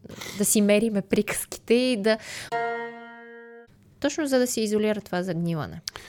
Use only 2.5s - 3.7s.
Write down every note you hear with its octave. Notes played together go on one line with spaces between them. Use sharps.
A#3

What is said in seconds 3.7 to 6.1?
Точно за да се изолира това загниване.